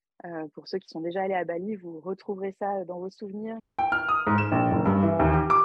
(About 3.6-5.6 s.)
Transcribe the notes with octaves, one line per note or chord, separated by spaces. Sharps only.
G5
F6
D#6
G#2
E7
A#1
F#1
G2
E3
D#2
G4
D6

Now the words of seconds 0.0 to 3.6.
Euh, pour ceux qui sont déjà allés à Bali, vous retrouverez ça dans vos souvenirs,